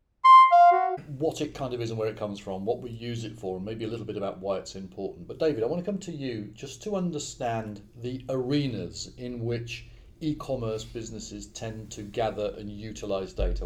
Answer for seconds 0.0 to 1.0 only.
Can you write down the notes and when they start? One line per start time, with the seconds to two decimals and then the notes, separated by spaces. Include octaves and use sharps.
0.25 C6
0.52 F5
0.72 F#4